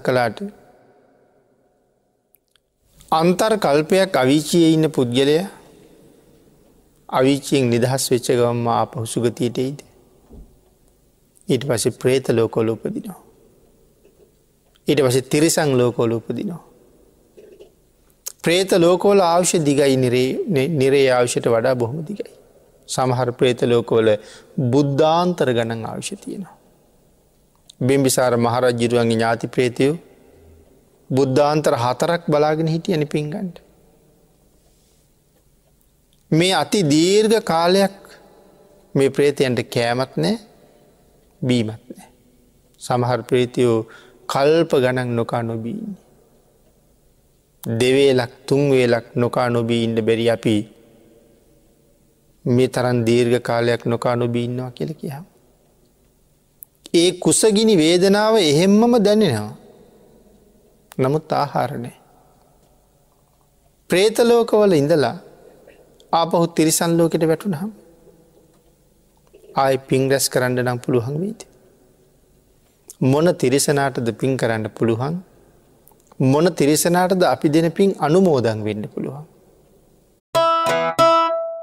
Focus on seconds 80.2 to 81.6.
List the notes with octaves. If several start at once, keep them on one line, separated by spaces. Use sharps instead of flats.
E4
E3 G#3 B3
E4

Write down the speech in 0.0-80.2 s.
කලාට අන්තර් කල්පයක් අවිචිය ඉන්න පුද්ගලය අවිචයෙන් නිදහස් වෙච්ච ගවම්ම ආපහු සුගතියටයිද. ඊට පස ප්‍රේත ලෝකොල උපදිනවා. ඊට පස තිරිසං ලෝකෝල උපදිනවා. ප්‍රේත ලෝකෝල අවශ්‍ය දිගයි නිරේ ආවශ්‍යයට වඩා බොහොම දිගයි. සමහර ප්‍රේත ලෝකෝල බුද්ධාන්තර ගණන් අවශ්‍ය තියෙනවා. බිම්බිසාර මහරජ්ජිරුවන්ගේ ඥාති ප්‍රේතියෝ බුද්ධාන්තර හතරක් බලාගෙන හිටියන පින්ගන්ට. මේ අති දීර්ඝ කාලයක් මේ ප්‍රේතයන්ට කෑමත් නෑ බීමත් නෑ. සමහර ප්‍රේතියෝ කල්ප ගණන් නොකා නොබීන්නේ. දෙවේලක් තුන්වේලක් නොකා නොබී ඉන්ඩ බැරි අපි මේ තරන් දීර්ඝ කාලයක් නොකා නොබීන්නවා කියල කියහම්. ඒ කුසගිනි වේදනාව එහෙම්මම දැනෙනවා. නමුත් ආහාරණය. ප්‍රේතලෝකවල ඉඳලා ආපහු තිරිසන් ලෝකට වැටුනහම් ආය පින් රැස් කරන්න නම් පුළුවන් වීද. මොන තිරිසනාටද පින් කරන්න පුළුවන් මොන තිරිසනාටද අපි දෙන පින් අනුමෝදන් වෙන්න පුළුවන්.